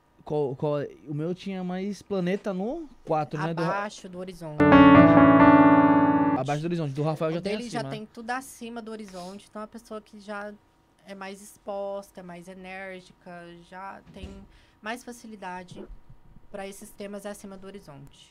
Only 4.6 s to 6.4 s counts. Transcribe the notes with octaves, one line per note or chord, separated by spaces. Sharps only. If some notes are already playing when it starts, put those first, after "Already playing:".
Already playing: F#2 D3 D4 A4
C#4
A2 E3 D4
C#4
D4